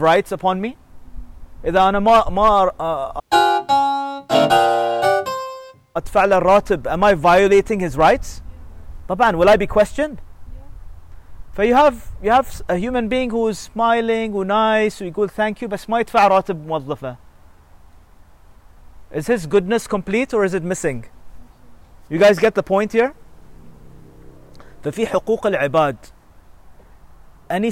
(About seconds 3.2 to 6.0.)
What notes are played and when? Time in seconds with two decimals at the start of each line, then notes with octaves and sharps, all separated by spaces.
3.32 F4 G4 B4 G5 G#5
3.69 C#4
4.30 D3 D#3 A3 A#3 C4 E4
4.50 A#2 A#3 B4 G5 D#6
5.02 G4 D5 F#5
5.26 C5